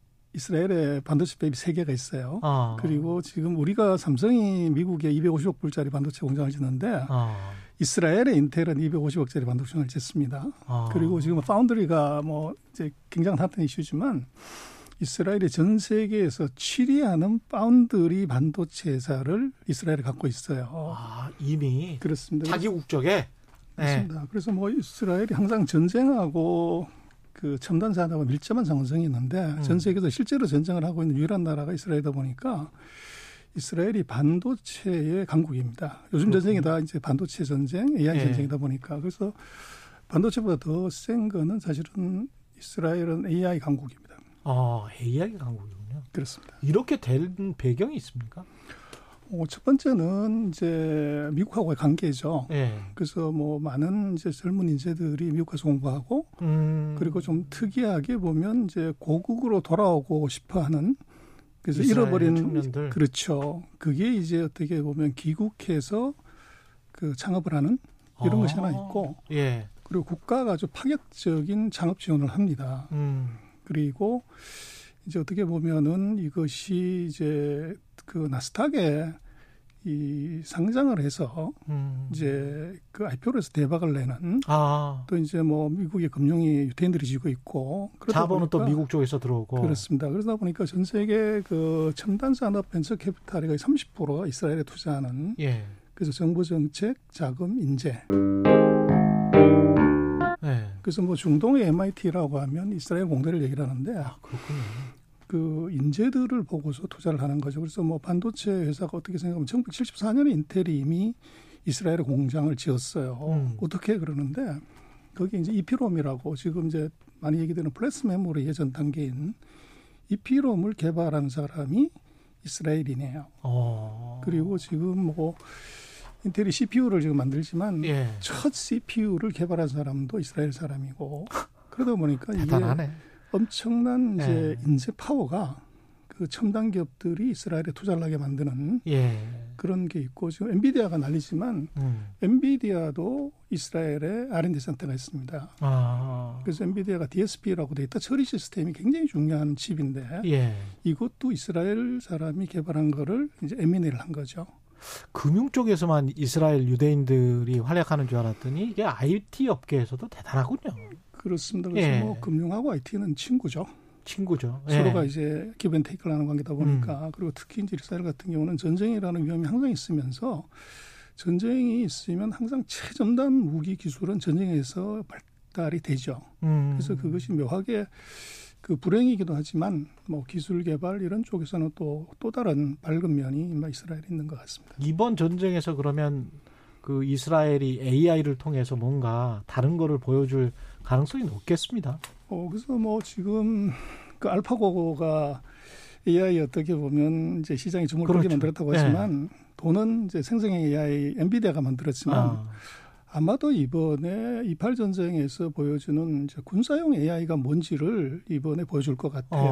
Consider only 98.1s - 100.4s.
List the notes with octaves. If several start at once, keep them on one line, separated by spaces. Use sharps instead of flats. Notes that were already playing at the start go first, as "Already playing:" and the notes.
Already playing: G2
D#3 G#3 C4 G4
G#1
G2 D#3 G3
D2
F4